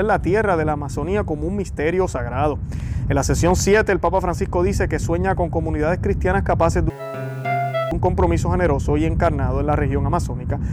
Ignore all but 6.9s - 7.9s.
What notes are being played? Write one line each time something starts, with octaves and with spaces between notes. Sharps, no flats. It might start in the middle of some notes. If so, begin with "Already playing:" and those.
Already playing: C#3
E5
C3
C3 F5
E5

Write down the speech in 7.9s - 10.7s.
un compromiso generoso y encarnado en la región amazónica